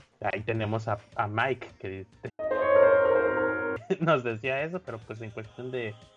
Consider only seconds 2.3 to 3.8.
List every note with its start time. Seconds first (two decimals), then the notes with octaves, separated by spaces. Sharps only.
2.39 D#5
2.51 C5
2.62 C#5
2.76 A#4
2.82 C5
3.05 A#4
3.15 C5
3.25 A#4
3.37 A#4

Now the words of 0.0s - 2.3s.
Ahí tenemos a, a Mike que